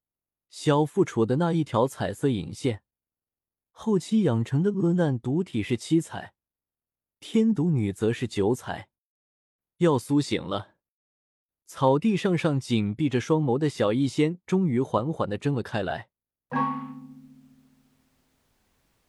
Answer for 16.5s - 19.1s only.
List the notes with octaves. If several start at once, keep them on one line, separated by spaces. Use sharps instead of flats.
D3 A3 B3 C4 A#5 C#6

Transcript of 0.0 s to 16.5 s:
小腹处的那一条彩色引线。后期养成的恶难毒体是七彩，天毒女则是九彩。要苏醒了。草地上上紧闭着双眸的小医仙终于缓缓的睁了开来，